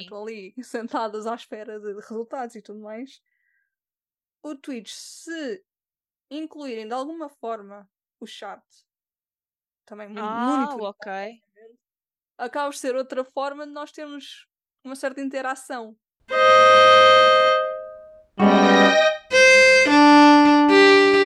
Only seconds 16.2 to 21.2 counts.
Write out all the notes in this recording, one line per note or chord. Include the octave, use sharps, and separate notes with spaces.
C5 D#5
G3 G#3 B3 C#4 F#4 D#5 G5 A#6
C5
D4
G4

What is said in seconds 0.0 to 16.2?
estão ali sentadas à espera de resultados e tudo mais. O Twitch, se incluírem de alguma forma o chat, também Ah, monitorizar, ok. acaba por ser outra forma de nós termos uma certa interação.